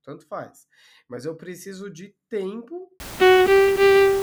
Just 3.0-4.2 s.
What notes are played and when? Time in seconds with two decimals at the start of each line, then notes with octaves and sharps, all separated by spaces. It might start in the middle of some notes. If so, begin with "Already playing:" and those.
3.20 F#4
3.48 G4
3.78 G4